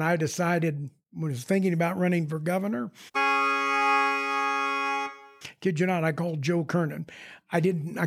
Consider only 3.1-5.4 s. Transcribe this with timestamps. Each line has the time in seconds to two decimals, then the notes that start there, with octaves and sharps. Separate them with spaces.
3.15 C#4 G#4 C#6 D#6